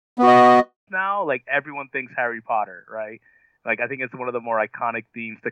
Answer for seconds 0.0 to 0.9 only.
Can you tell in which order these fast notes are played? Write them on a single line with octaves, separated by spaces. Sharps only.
B3 F#4 D#5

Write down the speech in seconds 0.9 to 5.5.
now, like everyone thinks Harry Potter, right? Like I think it's one of the more iconic themes to